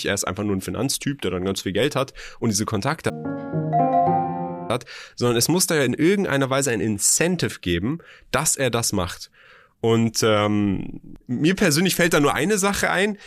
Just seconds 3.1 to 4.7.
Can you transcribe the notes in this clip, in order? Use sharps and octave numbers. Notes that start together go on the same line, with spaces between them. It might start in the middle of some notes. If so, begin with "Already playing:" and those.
Already playing: D#3 A#3
C#4
D#3
F5
C4 G5
F5
F3 G5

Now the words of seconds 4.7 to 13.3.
hat. Sondern es muss da ja in irgendeiner Weise ein Incentive geben, dass er das macht. Und ähm, mir persönlich fällt da nur eine Sache ein.